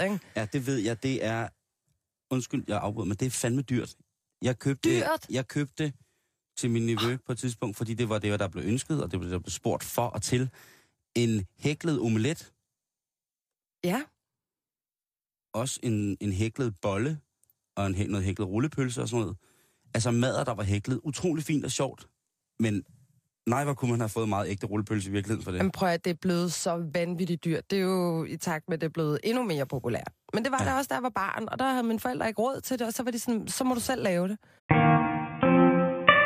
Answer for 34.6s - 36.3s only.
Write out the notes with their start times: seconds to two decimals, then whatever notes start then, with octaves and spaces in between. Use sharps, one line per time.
34.71 D#3 A#3
35.43 F3 C4
36.09 D5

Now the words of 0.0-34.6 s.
Ikke? Ja, det ved jeg. Det er... Undskyld, jeg afbryder, men det er fandme dyrt. Jeg købte, Dyrt? Jeg købte til min nevø på et tidspunkt, fordi det var det, der blev ønsket, og det blev, der blev spurgt for og til. En hæklet omelet. Ja. Også en, en hæklet bolle, og en, noget hæklet rullepølse og sådan noget. Altså mader, der var hæklet. Utrolig fint og sjovt. Men nej, hvor kunne man have fået meget ægte rullepølse i virkeligheden for det. Men prøv at det er blevet så vanvittigt dyrt. Det er jo i takt med, at det er blevet endnu mere populært. Men det var ja. der også, jeg var barn, og der havde mine forældre ikke råd til det, og så var de sådan, så må du selv lave det.